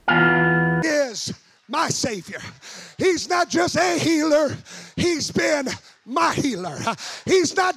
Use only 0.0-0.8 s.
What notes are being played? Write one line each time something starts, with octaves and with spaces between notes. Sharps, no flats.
E2 B3 F4 F5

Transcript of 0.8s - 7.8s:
is my Savior. He's not just a healer, He's been my healer. He's not